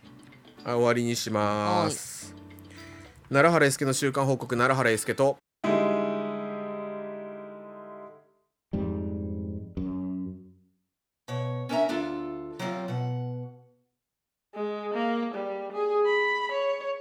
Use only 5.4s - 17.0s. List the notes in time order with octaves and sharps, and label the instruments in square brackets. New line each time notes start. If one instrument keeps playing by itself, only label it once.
[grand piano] D3 G3 G#3 D#4 E4
[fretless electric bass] F2 G#2 G3
F#2
[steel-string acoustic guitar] B2 C#5
C#4 D4 A#4 D5 E5 A#5
D2 D4 F4 A4
F#3 G3 A#3 C4 C#4 F4
B2 F#5
[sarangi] G#3
A#3
G3
G#4
B5
C#5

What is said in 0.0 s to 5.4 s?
あ終わりにします。奈良原英介の週間報告奈良原英介と。